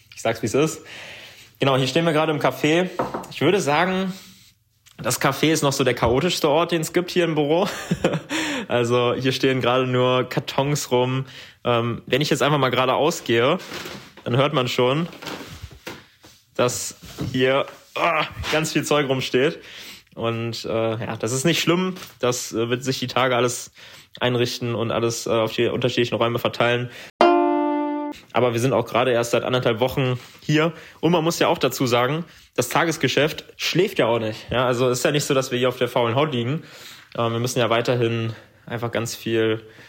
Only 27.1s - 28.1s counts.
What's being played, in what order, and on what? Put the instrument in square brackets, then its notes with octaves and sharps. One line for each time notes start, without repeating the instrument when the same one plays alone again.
[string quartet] D4 [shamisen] F4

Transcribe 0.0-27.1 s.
Ich sag's, wie es ist. Genau, hier stehen wir gerade im Café. Ich würde sagen, das Café ist noch so der chaotischste Ort, den es gibt hier im Büro. also hier stehen gerade nur Kartons rum. Ähm, wenn ich jetzt einfach mal gerade ausgehe, dann hört man schon, dass hier oh, ganz viel Zeug rumsteht. Und äh, ja, das ist nicht schlimm. Das äh, wird sich die Tage alles einrichten und alles äh, auf die unterschiedlichen Räume verteilen.